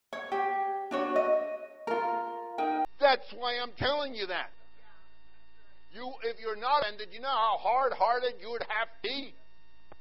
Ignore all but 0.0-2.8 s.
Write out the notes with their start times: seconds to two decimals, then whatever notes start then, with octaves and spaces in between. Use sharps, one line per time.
0.13 C#5
0.32 G4
0.91 D4 F#4 C#5
1.16 D#5
1.87 F4 A#4
2.58 D#4 A#4 G5